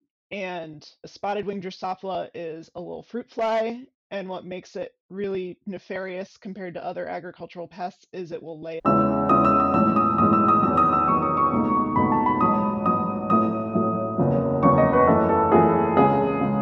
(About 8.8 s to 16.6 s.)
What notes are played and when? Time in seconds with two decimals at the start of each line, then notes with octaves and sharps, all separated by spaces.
8.85 E2 C#3 G#3 C#4 E4 E6
9.29 E2 C#3 G#3 C#4 E4 D#6
9.45 E6
9.60 D#6
9.74 B1 A2 E3 G#3 E6
9.96 D#6
10.18 B1 A2 E3 G#3 D#6
10.33 E6
10.48 D#6
10.62 E2 D#3 F#3 E6
10.77 D#6
10.93 E6
11.08 E2 D#3 F#3 C#6
11.22 D#6
11.37 C#6
11.52 C#2 B2 A3 D#4
11.96 C#2 B2 A3 D#4 B5
12.12 A5
12.26 B5
12.41 A1 G#2 F#3 D#6
12.85 A1 G#2 F#3 D#6
13.30 A2 F#3 A3 E4 D#6
13.75 A2 F#3 A3 E4
14.18 F#1 E2 C#3 F#3
14.63 F#1 E2 C#3 F#3 C#6
14.78 D#5
14.93 B4
15.07 F#2 E3 A3 E4 A4
15.29 A4
15.52 F#2 E3 A3 E4 G#4
15.96 C#2 C#3 G#3 G#4
16.41 C#3 G#3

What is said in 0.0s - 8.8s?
And a spotted wing Drosophila is a little fruit fly. And what makes it really nefarious compared to other agricultural pests is it will lay